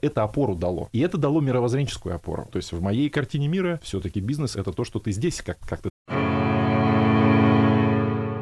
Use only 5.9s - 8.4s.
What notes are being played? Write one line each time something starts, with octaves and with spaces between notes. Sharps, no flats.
F#2 A2 C#3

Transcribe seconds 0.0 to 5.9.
Это опору дало. И это дало мировоззренческую опору. То есть в моей картине мира все-таки бизнес– это то, что ты здесь, как, как-то